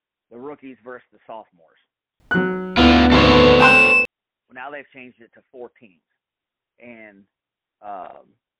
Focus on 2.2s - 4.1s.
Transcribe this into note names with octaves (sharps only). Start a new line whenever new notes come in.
F#3 F#6
D2 D3 B3 E4 F4
G#1 E2 A4 C5 C#5
G5 C6 F#6 E7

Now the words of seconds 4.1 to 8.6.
Well, now they've changed it to four teams, and um,